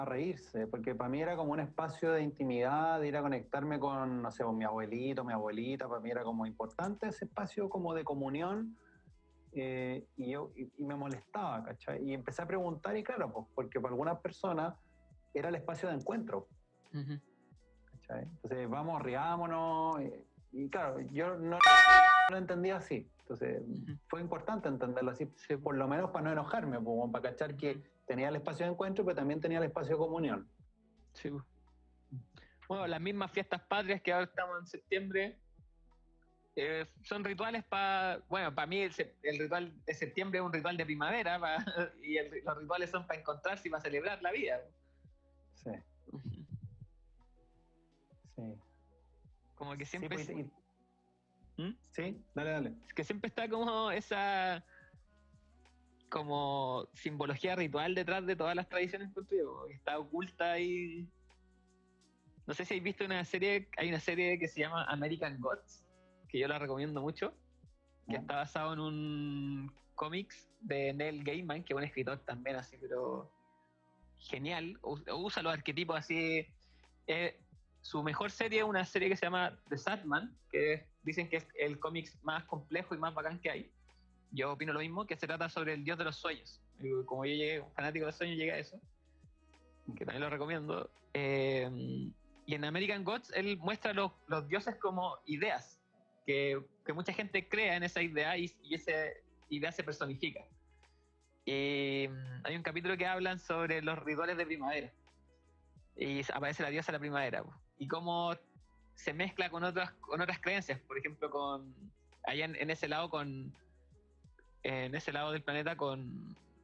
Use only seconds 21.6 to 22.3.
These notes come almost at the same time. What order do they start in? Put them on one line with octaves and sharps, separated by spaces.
D6 A#6 F#5 F#6